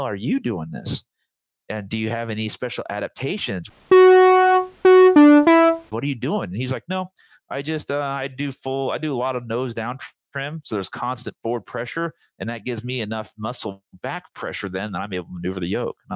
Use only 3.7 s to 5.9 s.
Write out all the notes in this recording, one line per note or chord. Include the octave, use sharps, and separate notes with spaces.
F#4
F#4
D4
E4